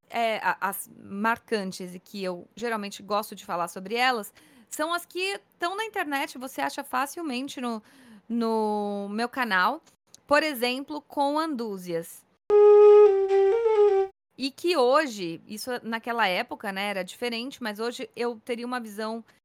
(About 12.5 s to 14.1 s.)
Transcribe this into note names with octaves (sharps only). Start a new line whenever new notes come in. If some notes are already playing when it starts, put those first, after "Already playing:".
Already playing: G#4
G4
G4
A#4
A4
G#4
G4